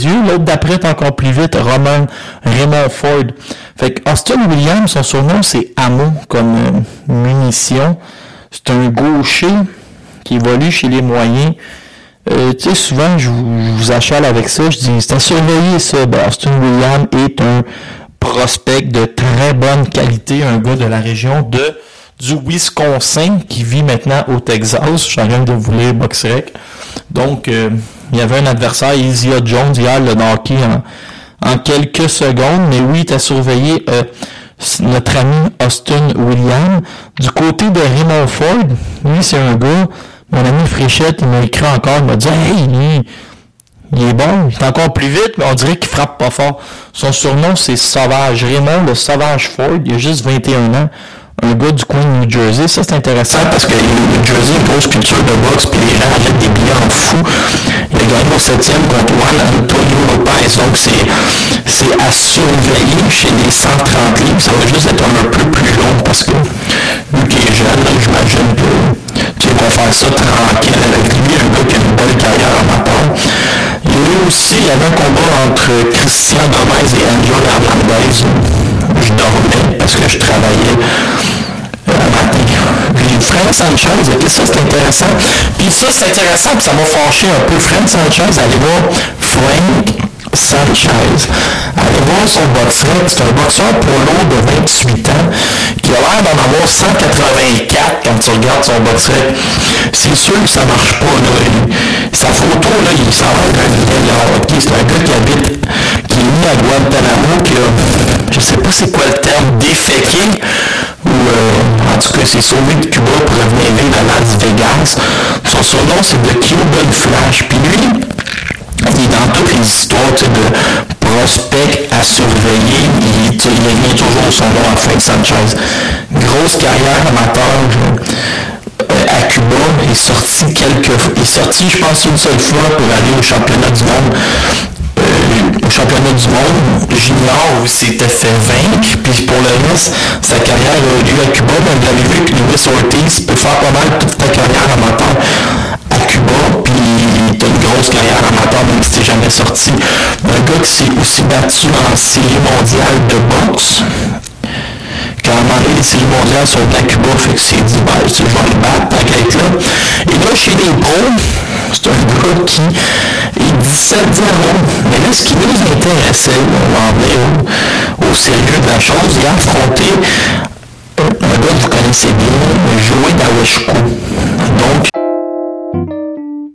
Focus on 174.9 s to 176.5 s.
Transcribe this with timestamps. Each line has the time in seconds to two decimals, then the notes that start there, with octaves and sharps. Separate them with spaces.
174.94 D#4 F4 C5 D#5 E5 G#5
175.73 F#2 E3 B3 F4
175.87 D#4 D5
176.17 D4